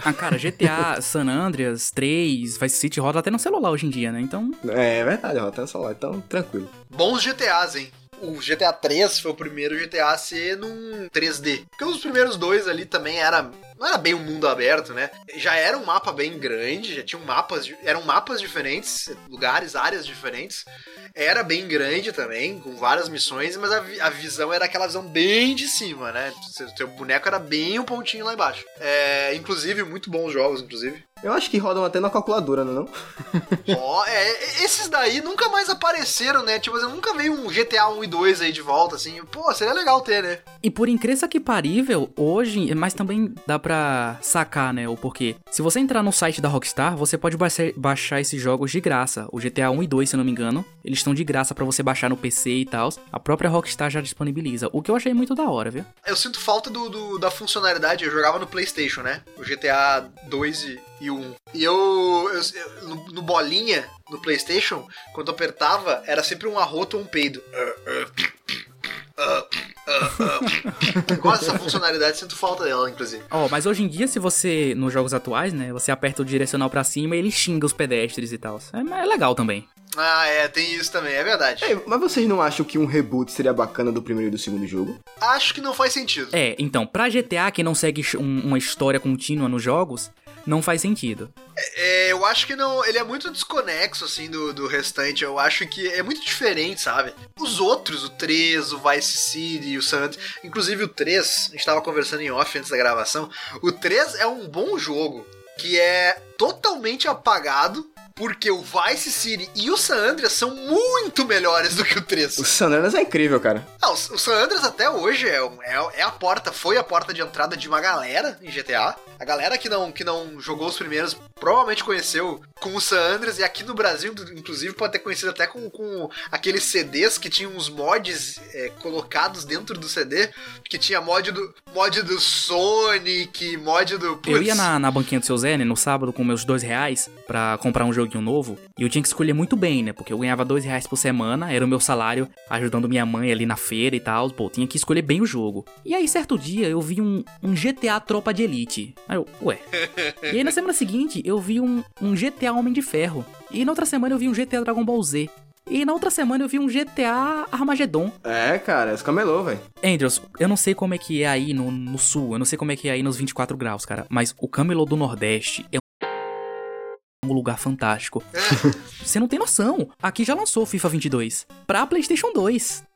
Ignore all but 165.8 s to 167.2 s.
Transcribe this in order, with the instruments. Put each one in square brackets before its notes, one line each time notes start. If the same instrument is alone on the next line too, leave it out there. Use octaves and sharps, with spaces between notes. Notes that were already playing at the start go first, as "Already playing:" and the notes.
[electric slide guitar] G#4 A#4 C5 G5 A#5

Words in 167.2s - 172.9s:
um lugar fantástico. Você não tem noção. Aqui já lançou FIFA 22 pra PlayStation 2.